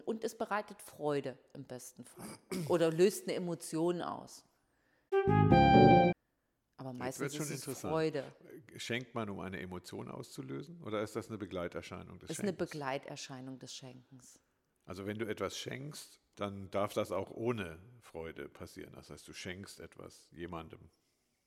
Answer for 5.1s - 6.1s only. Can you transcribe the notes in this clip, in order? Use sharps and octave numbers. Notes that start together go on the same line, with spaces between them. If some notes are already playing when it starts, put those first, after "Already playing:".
G4
G#1 G#4
C#2 F3 G5
A#2 D3 F#3
F3